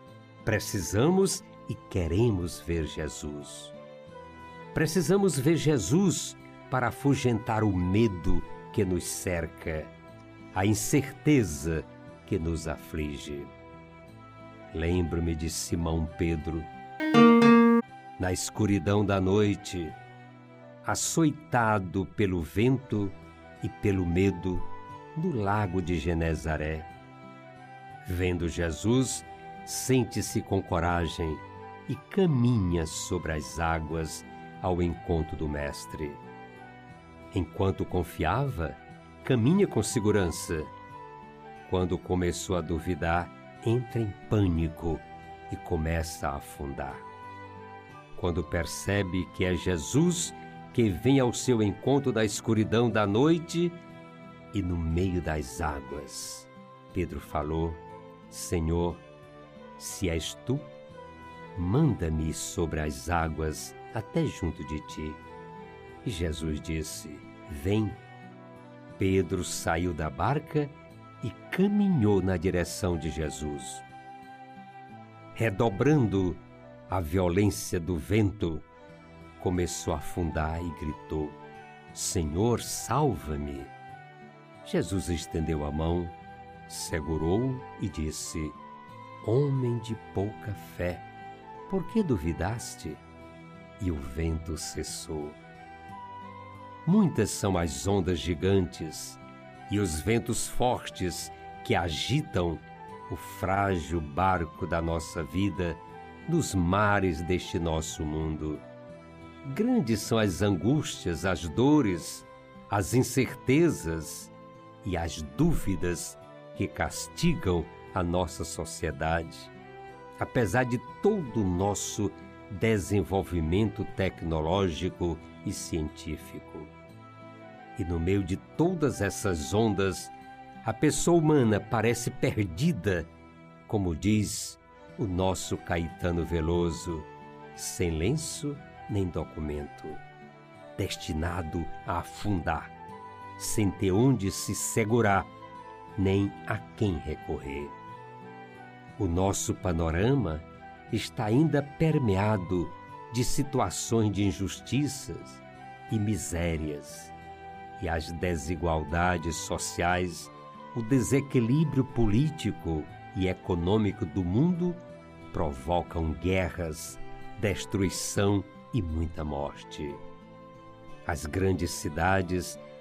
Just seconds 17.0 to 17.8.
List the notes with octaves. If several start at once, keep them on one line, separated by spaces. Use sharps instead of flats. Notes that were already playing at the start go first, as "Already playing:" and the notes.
Already playing: D#4
A#3
A#3